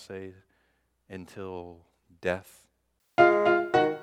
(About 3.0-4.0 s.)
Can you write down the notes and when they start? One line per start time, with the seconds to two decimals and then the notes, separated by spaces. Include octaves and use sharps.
3.18 G#3 F4 F5
3.45 F4 F5
3.74 D#3 F#4 F#5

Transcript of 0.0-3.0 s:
say? Until death